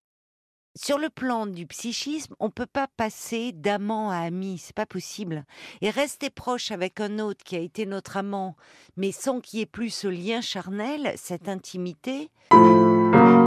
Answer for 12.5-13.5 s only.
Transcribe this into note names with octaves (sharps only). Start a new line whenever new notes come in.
A2 F3 A3 B5
C#3 F#3 A#3